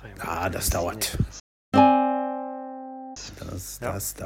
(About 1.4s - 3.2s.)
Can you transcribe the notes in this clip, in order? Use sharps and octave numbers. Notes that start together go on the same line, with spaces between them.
C4 D5 G#5